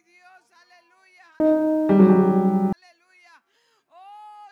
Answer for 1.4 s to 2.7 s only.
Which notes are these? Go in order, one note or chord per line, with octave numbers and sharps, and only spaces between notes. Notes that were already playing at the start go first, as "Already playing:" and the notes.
Already playing: D#4
G3
F#3
G3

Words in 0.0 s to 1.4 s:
Dios. Aleluya,